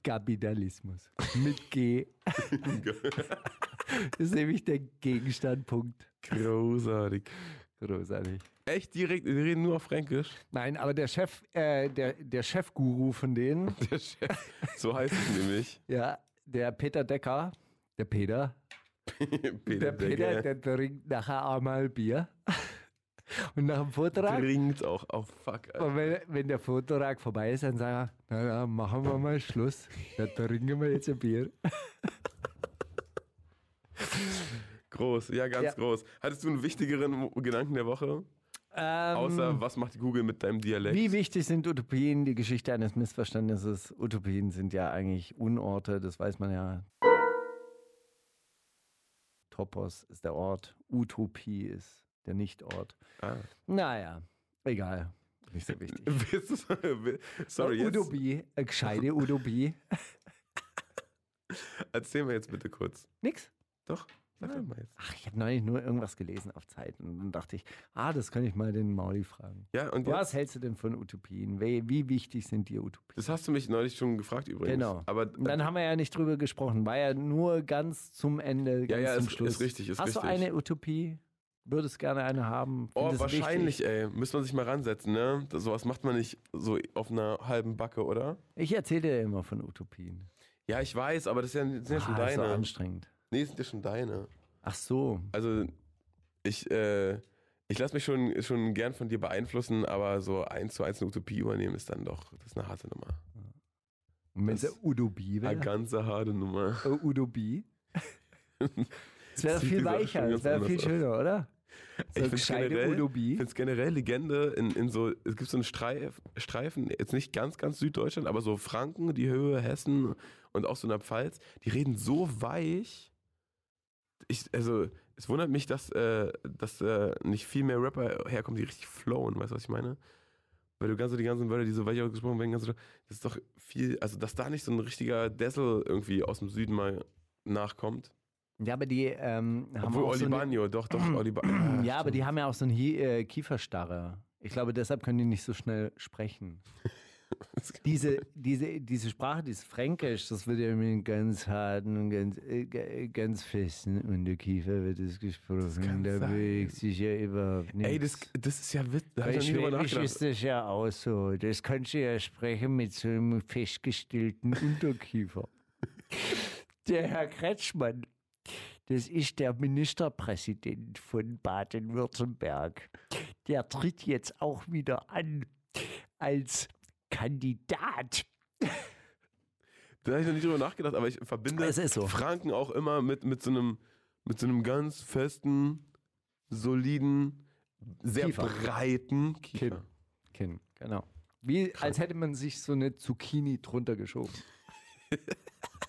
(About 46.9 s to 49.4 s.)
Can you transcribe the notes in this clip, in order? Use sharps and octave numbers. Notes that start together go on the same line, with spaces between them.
A#4 B4 B5